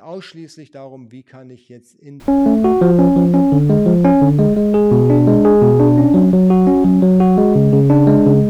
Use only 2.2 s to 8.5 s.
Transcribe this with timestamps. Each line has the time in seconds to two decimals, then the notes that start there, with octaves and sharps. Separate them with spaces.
2.28 C#4
2.46 A3
2.64 F#4
2.81 F3
2.99 C#4
3.16 F3
3.34 C#4
3.52 D3
3.69 G#3
3.86 F3
4.05 C#4
4.22 D3
4.39 G#3
4.57 G#3
4.74 G#4
4.91 B2
5.10 D4
5.27 G#3
5.45 G#4
5.62 B2
5.80 D4
5.98 C#4
6.14 F#3
6.33 F#3
6.50 F#4
6.67 C#4
6.84 F#3
7.02 F#3
7.20 F#4
7.37 G#3
7.55 C#3
7.73 C#3
7.90 D4
8.07 G#3
8.26 C#3